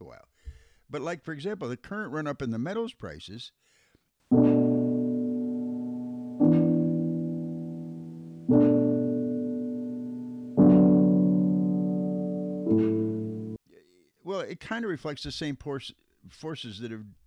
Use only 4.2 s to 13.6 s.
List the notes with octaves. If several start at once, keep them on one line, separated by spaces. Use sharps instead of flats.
B2 A3 D4
E3 B3 D4
B2 A3 D4
D3 F#3 B3 D4
A2 A3 E4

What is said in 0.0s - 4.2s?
a while. But like for example, the current run up in the metals prices,